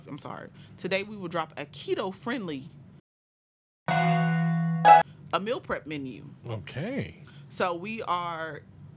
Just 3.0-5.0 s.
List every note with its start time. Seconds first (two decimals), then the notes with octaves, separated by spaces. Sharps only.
3.88 E3 F#4 F5
4.85 E5 F#5 G#5